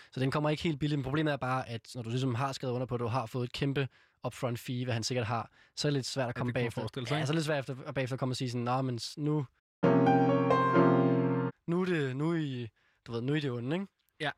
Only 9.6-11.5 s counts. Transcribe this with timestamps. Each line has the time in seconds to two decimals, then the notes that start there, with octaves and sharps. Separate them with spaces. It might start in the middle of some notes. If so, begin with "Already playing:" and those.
9.83 C3 F3 A#3 C#4
10.06 G5
10.29 C#5
10.50 C5
10.73 C3 F3 A#3 C#4 F4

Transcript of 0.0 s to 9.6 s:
Så den kommer ikke helt billigt, men problemet er bare, at når du ligesom har skrevet under på, at du har fået et kæmpe upfront fee, hvad han sikkert har, så er det lidt svært at komme man bagefter. Ja, så er det lidt svært at bagefter komme og sige sådan, Nå, men nu,